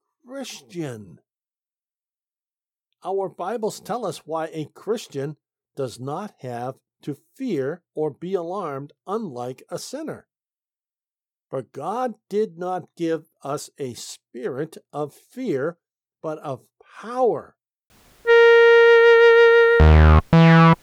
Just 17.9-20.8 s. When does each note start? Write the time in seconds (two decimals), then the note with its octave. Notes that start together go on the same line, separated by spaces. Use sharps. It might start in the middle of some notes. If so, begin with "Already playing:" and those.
18.27 A#4
19.80 D#2
20.33 E3